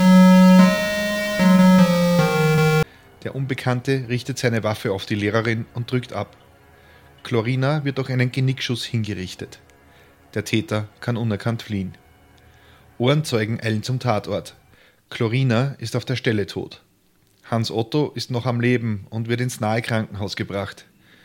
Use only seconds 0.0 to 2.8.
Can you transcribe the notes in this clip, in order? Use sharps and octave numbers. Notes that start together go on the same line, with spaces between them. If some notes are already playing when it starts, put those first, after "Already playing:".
Already playing: F#3
G#3
F#3
F#3
F3
D#3
D#3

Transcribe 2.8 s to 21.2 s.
Der Unbekannte richtet seine Waffe auf die Lehrerin und drückt ab. Chlorina wird durch einen Genickschuss hingerichtet. Der Täter kann unerkannt fliehen. Ohrenzeugen eilen zum Tatort. Chlorina ist auf der Stelle tot. Hans Otto ist noch am Leben und wird ins nahe Krankenhaus gebracht.